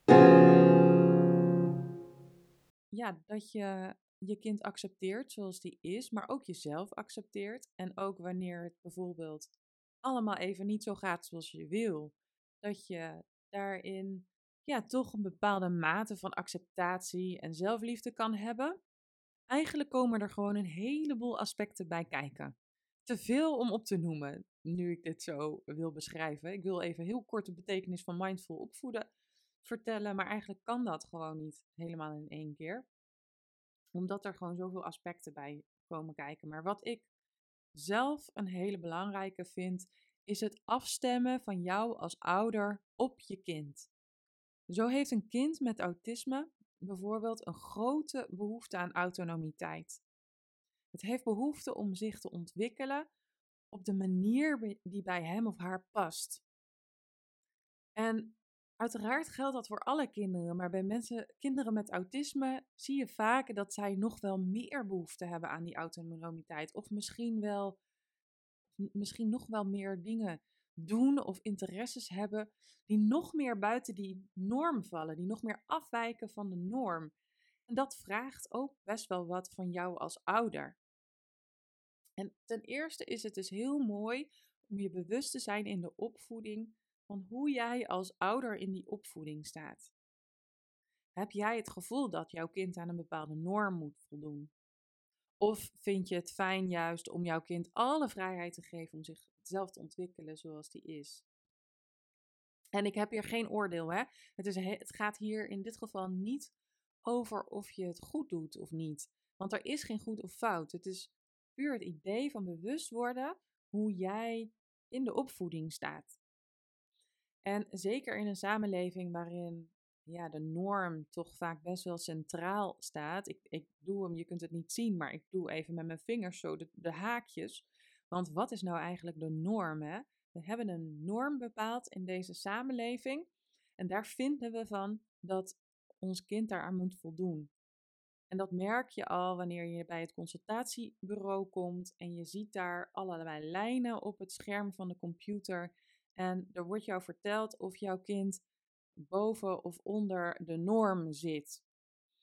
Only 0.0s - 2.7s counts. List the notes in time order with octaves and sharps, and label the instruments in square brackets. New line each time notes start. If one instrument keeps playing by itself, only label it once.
[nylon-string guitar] C#3 F3 B3 F#4 G#4